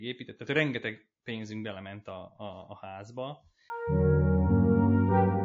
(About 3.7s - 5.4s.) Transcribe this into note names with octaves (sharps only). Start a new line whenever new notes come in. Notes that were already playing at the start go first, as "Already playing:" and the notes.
Already playing: A#4
E2 D3 F#3 C#4
G2 F#3 A#3 C#4
G2 F#3 A#3 C#4 G4 B4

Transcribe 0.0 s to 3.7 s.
épített. Tehát rengeteg pénzünk belement a, a, a házba,